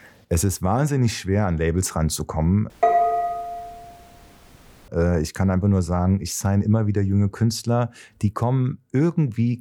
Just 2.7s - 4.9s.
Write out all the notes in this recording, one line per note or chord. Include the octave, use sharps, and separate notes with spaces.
A4 F5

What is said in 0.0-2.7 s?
Es ist wahnsinnig schwer, an Labels ranzukommen.